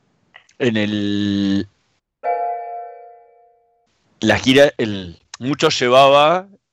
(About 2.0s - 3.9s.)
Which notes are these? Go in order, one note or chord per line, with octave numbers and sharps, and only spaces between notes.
A#4 B4 C#5 D#5 F5 G#5